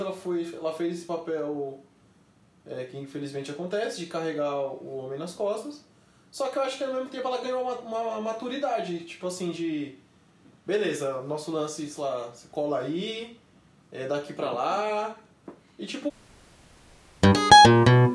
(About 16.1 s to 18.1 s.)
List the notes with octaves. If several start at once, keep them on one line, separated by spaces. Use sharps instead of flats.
G2
G#4
G#5
A#2
B2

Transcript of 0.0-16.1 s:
ela foi. Ela fez esse papel é, que infelizmente acontece, de carregar o homem nas costas. Só que eu acho que ao mesmo tempo ela ganhou uma, uma maturidade, tipo assim, de. Beleza, nosso lance, sei lá, você cola aí, é daqui pra lá. E tipo,